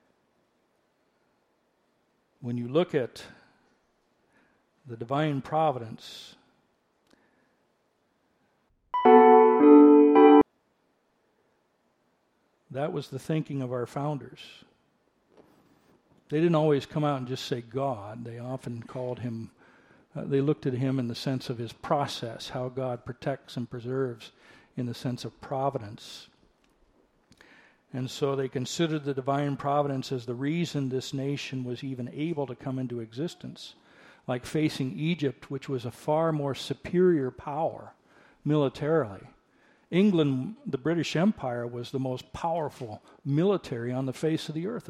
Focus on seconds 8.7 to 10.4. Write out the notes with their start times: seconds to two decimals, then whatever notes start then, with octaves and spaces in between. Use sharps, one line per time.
8.94 B5
9.05 B3 F#4 A4 F#5 A5
9.60 D4 A4
10.15 D4 F#4 A4 G5 B5